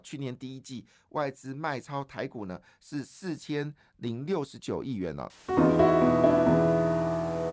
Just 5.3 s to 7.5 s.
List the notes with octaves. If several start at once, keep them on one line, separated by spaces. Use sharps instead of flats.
F#4
E2 D#4 F4
E4 F#4
B2
D4 E4
E2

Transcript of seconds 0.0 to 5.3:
去年第一季外资卖超台股呢是四千零六十九亿元哦。